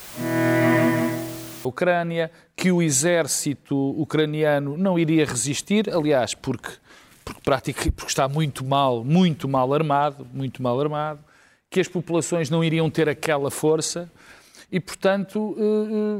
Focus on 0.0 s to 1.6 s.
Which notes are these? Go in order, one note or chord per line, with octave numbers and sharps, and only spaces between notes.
B2 E3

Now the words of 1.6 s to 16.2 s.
Ucrânia, que o exército ucraniano não iria resistir, aliás, porque porque, pratica, porque está muito mal, muito mal armado, muito mal armado, que as populações não iriam ter aquela força e, portanto, uh,